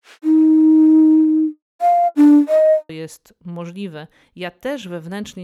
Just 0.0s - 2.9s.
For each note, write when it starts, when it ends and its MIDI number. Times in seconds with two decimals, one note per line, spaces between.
0.24 1.45 63
1.81 2.07 77
2.17 2.38 62
2.48 2.73 75